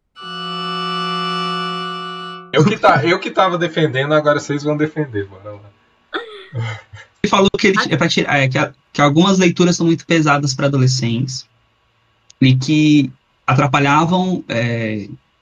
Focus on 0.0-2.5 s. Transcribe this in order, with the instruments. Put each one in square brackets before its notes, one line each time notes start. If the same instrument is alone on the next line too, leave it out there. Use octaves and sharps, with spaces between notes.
[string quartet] F3 F#4 D6 E6 F#6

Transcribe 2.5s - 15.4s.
Eu que, tá, eu que tava defendendo, agora vocês vão defender, bora lá. Ele falou que, ele, é pra tirar, é, que, a- que algumas leituras são muito pesadas para adolescentes e que atrapalhavam é,